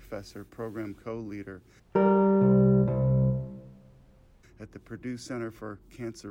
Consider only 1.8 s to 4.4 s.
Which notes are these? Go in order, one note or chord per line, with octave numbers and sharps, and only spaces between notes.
G3 A#4
C2
C2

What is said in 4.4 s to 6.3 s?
at the Purdue Center for Cancer